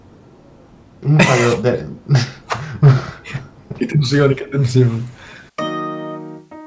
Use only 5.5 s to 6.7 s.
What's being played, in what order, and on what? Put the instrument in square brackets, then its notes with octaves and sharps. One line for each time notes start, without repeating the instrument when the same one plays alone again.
[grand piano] D#3 F#3 A#3 D#4 [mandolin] D#5
[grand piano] D#4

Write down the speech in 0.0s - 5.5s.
Un usuario de... Qué tensión, qué tensión.